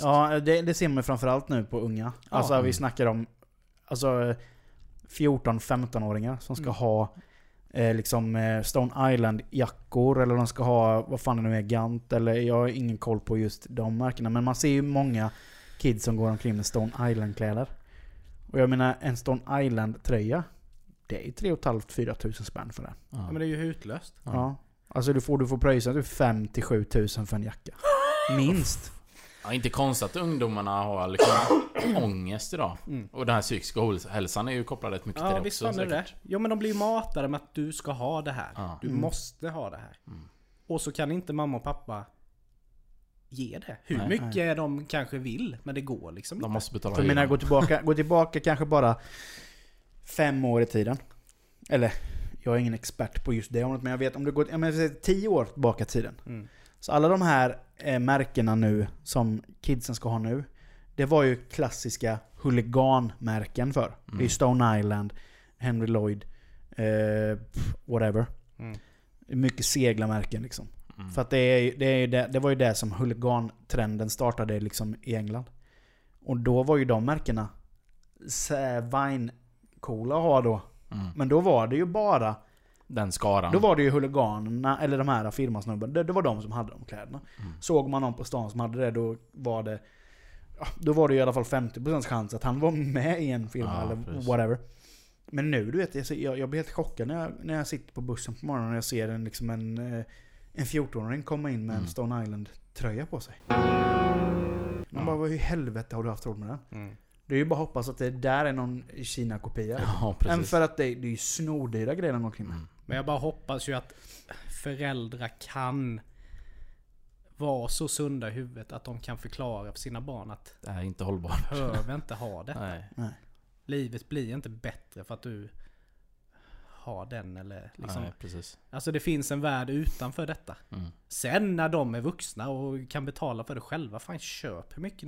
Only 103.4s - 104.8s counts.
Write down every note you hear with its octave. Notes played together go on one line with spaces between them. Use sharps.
C#2 G2 B2 F3 A#3 F#4 G#5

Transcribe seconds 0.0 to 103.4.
Ja, det, det ser man framförallt nu på unga. Alltså Mm. vi snackar om alltså 14-15-åringar som ska Mm. ha eh, liksom eh, Stone Island-jackor eller de ska ha, vad fan det nu är, Gant eller jag har ingen koll på just de märkena. Men man ser ju många kids som går omkring med Stone Island-kläder. Och jag menar en Stone Island-tröja, det är ju 3 500-4 tusen spänn för den. Ja. Ja. men det är ju hutlöst. Ja. Ja. Alltså du får, du får pröjsa typ 5-7 tusen för en jacka. Minst. Ja, inte konstigt att ungdomarna har liksom ångest idag. Mm. Och den här psykiska ohälsan är ju kopplad rätt mycket till Ja det visst också. fan är det det. Jo men de blir ju matade med att du ska ha det här. Ja. Du Mm. måste ha det här. Mm. Och så kan inte mamma och pappa ge det. Hur Nej. mycket de kanske vill. Men det går liksom De inte. måste betala För jag menar, hyran. gå tillbaka, gå tillbaka kanske bara fem år i tiden. Eller, jag är ingen expert på just det området, men jag vet om du går jag säger tio år tillbaka i tiden. Mm. Så alla de här eh, märkena nu, som kidsen ska ha nu, det var ju klassiska huliganmärken för. Det är Mm. Stone Island, Henry Lloyd, eh, whatever. Mm. Mycket seglarmärken liksom. Mm. För att det, är, det, är det, det var ju det som huligantrenden startade liksom i England. Och då var ju de märkena Vine-coola att ha då. Mm. Men då var det ju bara... Den skaran. Då var det ju huliganerna, eller de här firmasnubben. Det, det var de som hade de kläderna. Mm. Såg man någon på stan som hade det, då var det... Då var det i alla fall 50% chans att han var med i en firma Ja, eller precis. whatever. Men nu, du vet, jag, jag, jag blir helt chockad när jag, när jag sitter på bussen på morgonen och jag ser en, liksom en, eh, en 14-åring komma in med en Mm. Stone Island-tröja på sig.